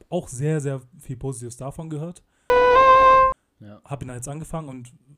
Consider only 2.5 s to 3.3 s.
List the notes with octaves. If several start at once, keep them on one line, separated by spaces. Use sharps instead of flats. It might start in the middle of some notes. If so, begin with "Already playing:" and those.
Already playing: B4
C5